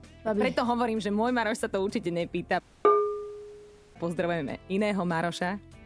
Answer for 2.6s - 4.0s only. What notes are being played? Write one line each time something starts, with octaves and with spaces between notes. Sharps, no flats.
G#4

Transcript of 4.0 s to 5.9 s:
Pozdravujeme iného Maroša